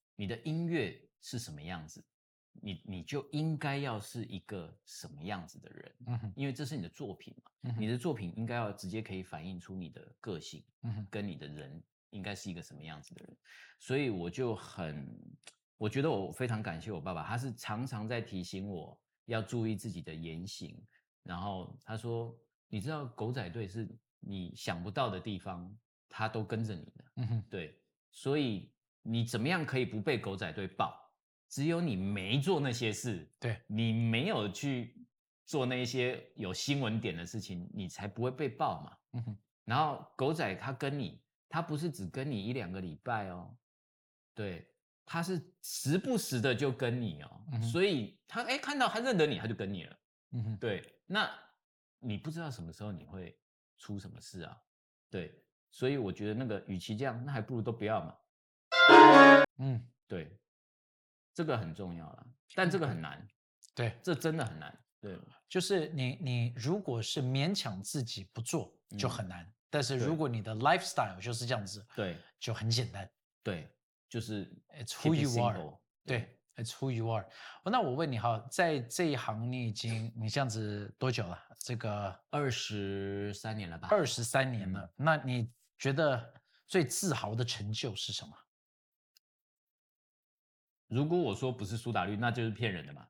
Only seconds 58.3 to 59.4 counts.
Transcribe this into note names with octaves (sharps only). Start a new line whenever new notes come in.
C5 E5 F5
D3 D#4 F4 G#4
C#4 C#5 D#5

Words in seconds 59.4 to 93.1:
嗯对，这个很重要了，但这个很难，对，这真的很难。对，就是你你如果是勉强自己不做就嗯很难，但是如果你的 lifestyle 就是这样子，对，就很简单。对，就是 It's who you are 对，It's who you are。哦那我问你哈，在这一行你已经你这样子多久了？这个二十三年了吧？二十三年了。那你觉得最自豪的成就是什么？如果我说不是苏打绿，那就是骗人的嘛。